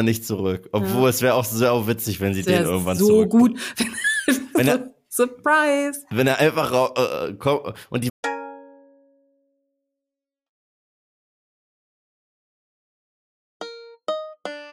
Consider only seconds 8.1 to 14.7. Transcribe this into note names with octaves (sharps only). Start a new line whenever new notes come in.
C#4 A#4 G#5
A#4
D#5
D4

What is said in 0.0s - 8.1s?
nicht zurück. Obwohl ja. es wäre auch auch witzig, wenn sie den irgendwann so zurück. So gut. wenn er, Surprise! Wenn er einfach äh, äh, kommt und die